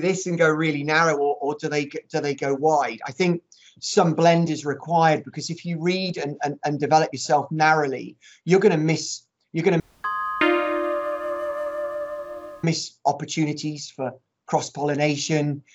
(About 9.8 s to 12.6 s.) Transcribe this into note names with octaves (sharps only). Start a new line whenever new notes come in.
C6 D#6 G#6
D#4 F4 D5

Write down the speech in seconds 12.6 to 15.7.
miss opportunities for cross pollination